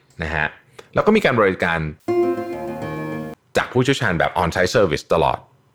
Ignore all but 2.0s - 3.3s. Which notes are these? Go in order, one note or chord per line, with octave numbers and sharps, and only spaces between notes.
F4
C4
F4
D#2
D#2
D#3
D#2
A#3